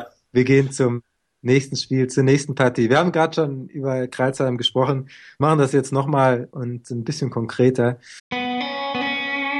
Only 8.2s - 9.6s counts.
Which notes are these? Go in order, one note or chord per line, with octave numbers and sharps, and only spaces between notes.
B3
C#4
B3
C#4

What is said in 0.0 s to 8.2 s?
Ja. wir gehen zum nächsten Spiel, zur nächsten Partie. Wir haben gerade schon über Kreuzheim gesprochen, machen das jetzt nochmal und ein bisschen konkreter.